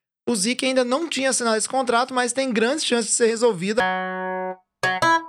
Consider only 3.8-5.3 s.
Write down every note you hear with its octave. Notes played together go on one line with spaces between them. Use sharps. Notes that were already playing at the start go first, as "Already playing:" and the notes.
Already playing: F#3
F#3
E4